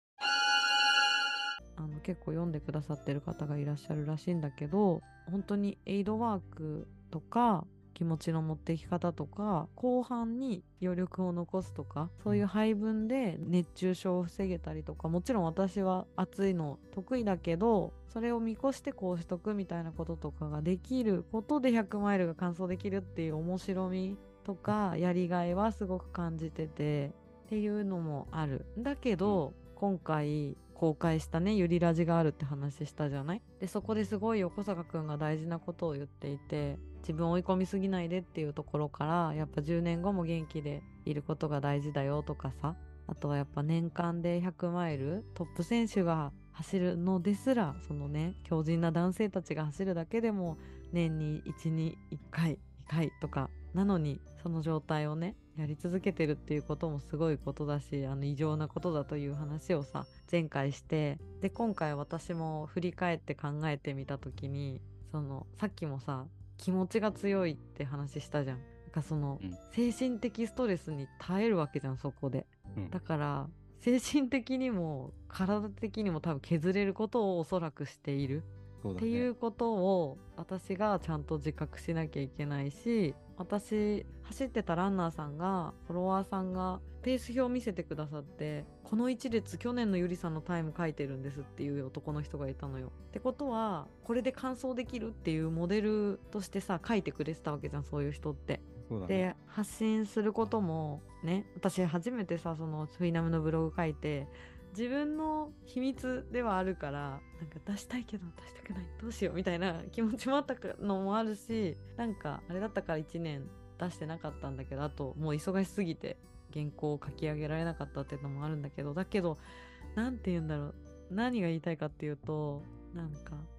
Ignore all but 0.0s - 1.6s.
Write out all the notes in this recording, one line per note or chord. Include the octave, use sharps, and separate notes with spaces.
G#5 F6 F#6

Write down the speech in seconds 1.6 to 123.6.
あの結構読んでくださってる方がいらっしゃるらしいんだけど本当にエイドワークとか 気持ちの持っていき方とか後半に余力を残すとかそういう配分で熱中症を防げたりとかもちろん私は暑いの得意だけどそれを見越してこうしとくみたいなこととかができることで100マイルが完走できるっていう面白みとかやりがいはすごく感じてて っていうのもある。だけど、今回公開したねゆりラジがあるって話したじゃない？でそこですごい横坂くんが大事なことを言っていて自分追い込みすぎないでっていうところからやっぱ10年後も元気でいることが大事だよとかさ あとはやっぱ年間で100マイルトップ選手が走るのですらそのね強靭な男性たちが走るだけでも 年に12 1 回2 回とかなのにその状態をねやり続けてるっていうこともすごいことだしあの異常なことだという話をさ前回してで今回私も振り返って考えてみた時にそのさっきもさ気持ちが強いって話したじゃん。なんかその、うん精神的ストレスに耐えるわけじゃんそこで。うんだから精神的にも体的にも多分削れることをおそらくしている。ねっていうことを私がちゃんと自覚しなきゃいけないし私走ってたランナーさんがフォロワーさんがペース表を見せてくださってこの一列去年のゆりさんのタイム書いてるんですっていう男の人がいたのよ。ってことはこれで完走できるっていうモデルとしてさ書いてくれてたわけじゃんそういう人って。で発信することもね私初めてさそのフィナムのブログ書いて 自分の秘密ではあるからなんか出したいけど出したくないどうしようみたいな気持ちもあったのもあるしなんかあれだったから1年出してなかったんだけどあともう忙しすぎて 原稿を書き上げられなかったっていうのもあるんだけどだけど何て言うんだろう何が言いたいかっていうとなんか